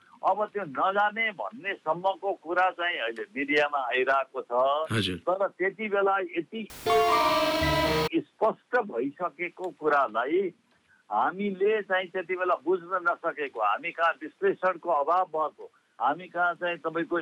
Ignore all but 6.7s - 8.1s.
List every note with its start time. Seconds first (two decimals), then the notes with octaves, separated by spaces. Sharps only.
6.86 F4 A4 C#6
7.08 D#4 E4 A#5 C6 D6
7.61 D2 B6
7.85 E3 A#4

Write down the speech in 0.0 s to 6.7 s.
अब त्यो नजाने भन्ने सम्मको कुरा चाहिँ अहिले मिडियामा आइरहेको छ। तर त्यति बेला यति